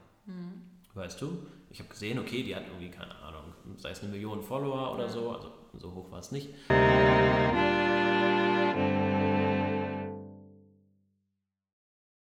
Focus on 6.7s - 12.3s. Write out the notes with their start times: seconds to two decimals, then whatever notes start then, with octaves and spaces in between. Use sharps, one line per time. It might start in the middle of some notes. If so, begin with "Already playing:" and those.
Already playing: D2 C3 G3 A#3 D#4
7.53 A#2 G3 D4 F4
8.75 G2 D3 A3 C4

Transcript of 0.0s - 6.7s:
Mhm. Weißt du? Ich habe gesehen, okay, die hat irgendwie, keine Ahnung, sei es eine Million Follower oder so, also so hoch war es nicht,